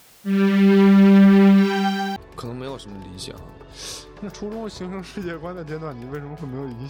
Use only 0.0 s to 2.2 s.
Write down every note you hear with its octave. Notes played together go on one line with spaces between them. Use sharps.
G3
G5